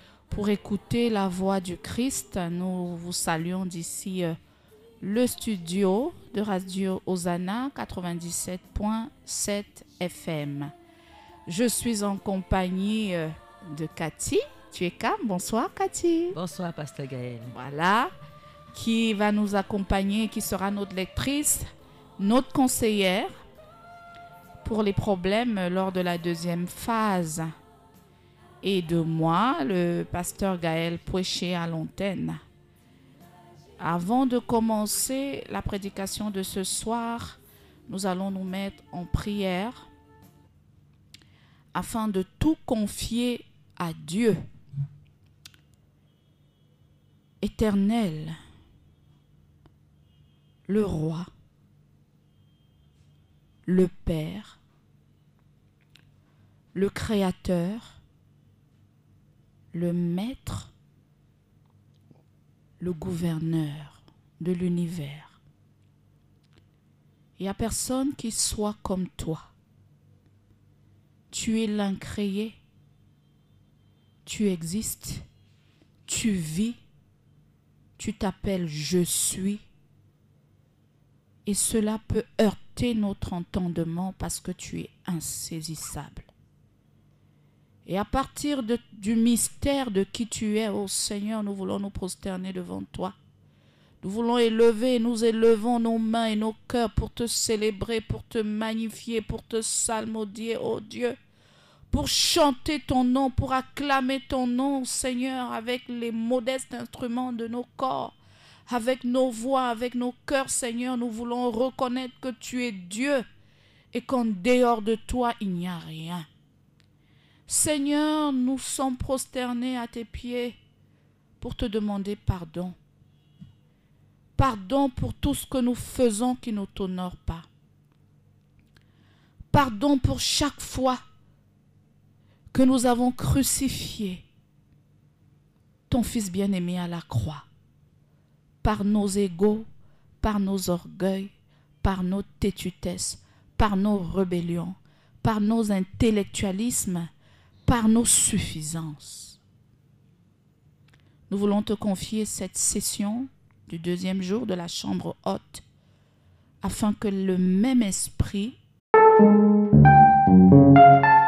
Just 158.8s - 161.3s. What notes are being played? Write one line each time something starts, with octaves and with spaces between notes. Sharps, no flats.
A4
G#3
D2
G5
F#2
C#3
F5
A5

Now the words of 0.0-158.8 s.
pour écouter la voix du Christ. Nous vous saluons d'ici euh, le studio de Radio Osana 97.7 FM. Je suis en compagnie de Cathy. Tu es Cam Bonsoir Cathy. Bonsoir, Pasteur Gaël. Voilà, qui va nous accompagner, qui sera notre lectrice, notre conseillère pour les problèmes lors de la deuxième phase. Et de moi, le pasteur Gaël Pouéché à l'antenne. Avant de commencer la prédication de ce soir, nous allons nous mettre en prière afin de tout confier à Dieu éternel, le roi, le Père, le Créateur, le Maître, le gouverneur de l'univers. Il n'y a personne qui soit comme toi. Tu es l'incréé. Tu existes. Tu vis. Tu t'appelles je suis. Et cela peut heurter notre entendement parce que tu es insaisissable. Et à partir du mystère de qui tu es, ô Seigneur, nous voulons nous prosterner devant toi. Nous voulons élever, nous élevons nos mains et nos cœurs pour te célébrer, pour te magnifier, pour te salmodier, ô Dieu, pour chanter ton nom, pour acclamer ton nom, Seigneur, avec les modestes instruments de nos corps, avec nos voix, avec nos cœurs, Seigneur, nous voulons reconnaître que tu es Dieu et qu'en dehors de toi, il n'y a rien. Seigneur, nous sommes prosternés à tes pieds pour te demander pardon. Pardon pour tout ce que nous faisons qui ne t'honore pas. Pardon pour chaque fois que nous avons crucifié ton Fils bien-aimé à la croix, par nos égaux, par nos orgueils, par nos têtutesses, par nos rébellions, par nos intellectualismes, par nos suffisances. Nous voulons te confier cette session du deuxième jour de la chambre haute, afin que le même esprit